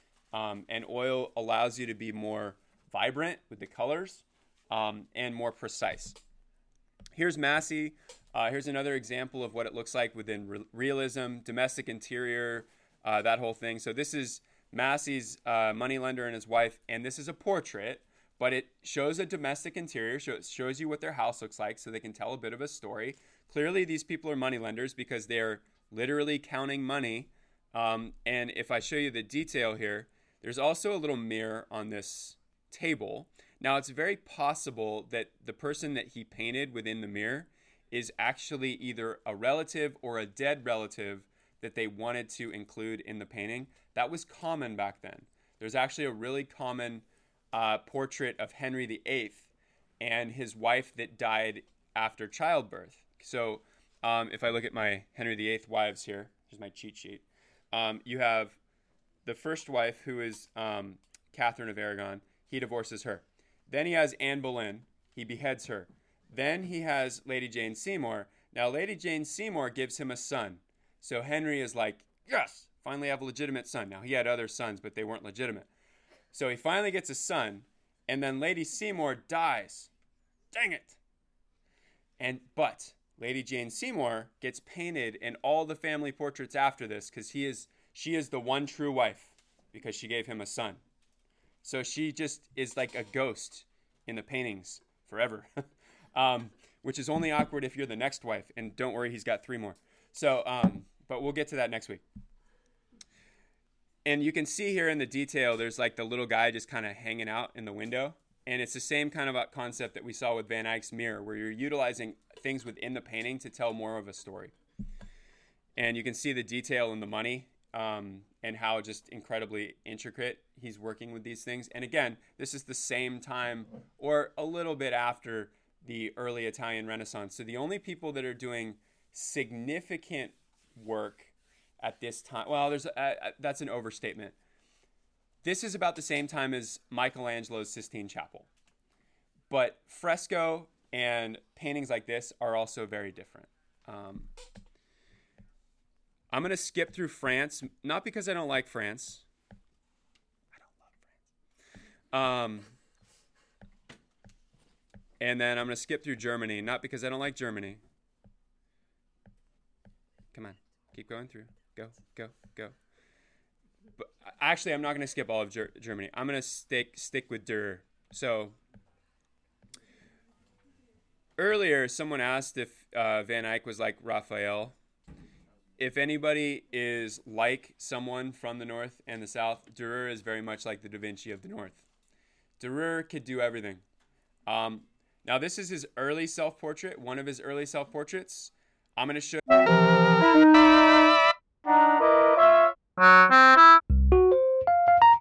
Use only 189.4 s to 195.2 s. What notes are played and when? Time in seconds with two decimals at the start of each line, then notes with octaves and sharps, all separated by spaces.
189.49 F#3 C4 E5
189.66 C3 E3 F3 A#4
190.20 E4
190.34 D#4
190.54 D5 E5 B5
191.66 D4 D#4 F#5 A#5
191.99 E4 A#4 B4 D#5 D6
192.36 F4 C#5 E5
193.00 F#3
193.31 C4
193.56 E4
193.90 C2
194.12 F#4
194.32 C5
194.67 F5
194.88 F5
195.02 A#5